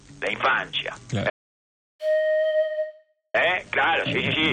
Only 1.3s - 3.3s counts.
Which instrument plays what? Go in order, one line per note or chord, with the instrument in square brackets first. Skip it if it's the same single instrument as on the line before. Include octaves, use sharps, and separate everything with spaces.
[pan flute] D#5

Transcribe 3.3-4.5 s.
¿Eh? Claro, sí, sí, sí.